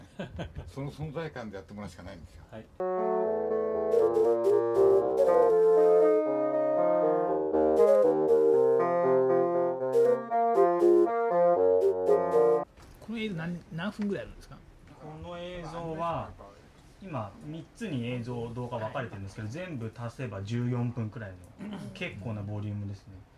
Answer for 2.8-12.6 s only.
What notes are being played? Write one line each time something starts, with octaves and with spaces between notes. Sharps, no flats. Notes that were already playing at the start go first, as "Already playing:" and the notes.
Already playing: F#3
A3
E2
A3
E2
A#4
A#2 A4
A4
A#2 A#4
G4
A#2 G#4
C2 G4
C2
C#5
F3 C5
B4
A#4
F3 A4
D#4
D#4
C#3
D#4
F3
D#3
D#2
D#2
G#3 A#4
C#5
C5
D#2 B4
D#2 A#4
C3
F3
C3
F3
C3
C3
A#4
A#3 B4
A#3
F3 G4
G#2 F4
A#3
F3
F#2
F#2 G4
F3 G#4
D3 A#4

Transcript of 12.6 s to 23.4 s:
この映像何何分ぐらいあるんですか？この映像は 今3つに映像動画分かれてるんですけど全部足せば14分くらいの結構なボリュームですね。